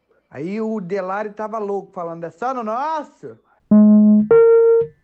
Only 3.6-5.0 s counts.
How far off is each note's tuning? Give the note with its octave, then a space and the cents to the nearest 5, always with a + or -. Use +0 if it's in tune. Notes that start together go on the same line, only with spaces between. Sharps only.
G#3 +30
A#4 -25